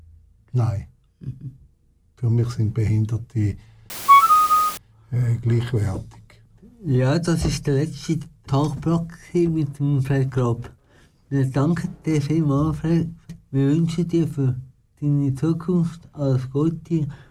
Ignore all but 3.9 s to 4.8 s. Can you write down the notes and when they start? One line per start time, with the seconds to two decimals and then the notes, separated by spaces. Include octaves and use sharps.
4.08 C#6
4.21 E6
4.28 D#6
4.49 D#6